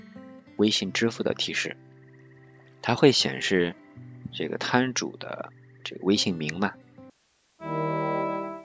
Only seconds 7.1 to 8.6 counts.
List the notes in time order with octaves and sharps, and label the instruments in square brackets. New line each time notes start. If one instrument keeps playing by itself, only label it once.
[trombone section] D#2 D#3 [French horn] G3 [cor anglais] E4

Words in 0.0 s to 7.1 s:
微信支付的提示，它会显示这个摊主的这个微信名嘛。